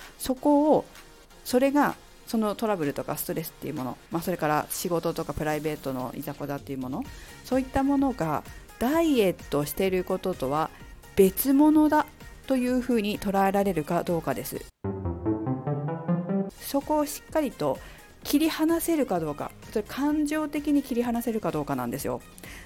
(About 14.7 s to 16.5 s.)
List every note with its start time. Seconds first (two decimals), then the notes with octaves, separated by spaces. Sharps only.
14.84 G2
15.05 F2
15.26 A2
15.46 C3
15.67 D3
15.88 E3
16.08 F3
16.29 G3